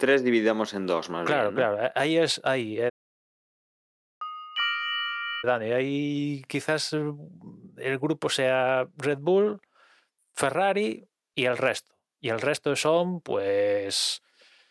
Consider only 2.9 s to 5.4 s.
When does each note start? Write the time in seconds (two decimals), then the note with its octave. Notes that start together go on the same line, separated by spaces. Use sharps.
4.21 D#6
4.56 D6 F6 A#6 D7 F#7